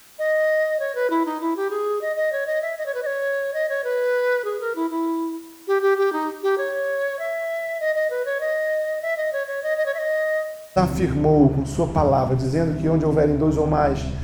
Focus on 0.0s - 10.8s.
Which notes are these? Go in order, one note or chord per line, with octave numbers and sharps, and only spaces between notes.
D#5
C#5
B4
E4
D#4
E4
G4
G#4
D#5
D#5
C#5
D#5
E5
D#5
C#5
B4
D#5
C#5
D#5
C#5
B4
G#4
A#4
E4
E4
G4
G4
G4
D#4
G4
C#5
E5
D#5
D#5
B4
C#5
D#5
E5
D#5
C#5
C#5
D#5
D#5
C#5
E5
D#5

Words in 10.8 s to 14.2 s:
afirmou com Sua palavra, dizendo que onde houverem dois ou mais